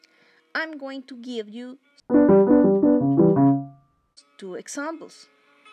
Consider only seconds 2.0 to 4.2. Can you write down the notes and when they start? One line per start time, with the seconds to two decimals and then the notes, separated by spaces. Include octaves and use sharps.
2.10 B3 D4
2.29 G3
2.47 B3 D4
2.64 G3
2.82 B3 D4
3.00 C#3
3.17 E3 G3
3.36 C#3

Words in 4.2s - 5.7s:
two examples.